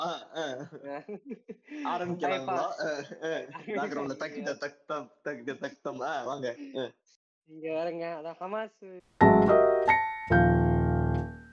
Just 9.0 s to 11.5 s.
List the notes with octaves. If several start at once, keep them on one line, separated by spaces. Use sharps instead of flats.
A1 F#3 G#3 E5 A5 A#6
F#4 G4 A#4 D#5 E5
A5 A#6 C#7
D#1 F3 F5 G6